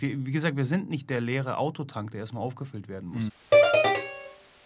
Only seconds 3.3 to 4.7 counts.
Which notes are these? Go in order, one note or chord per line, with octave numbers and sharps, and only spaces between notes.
D5
F5
D#5
G4
C#5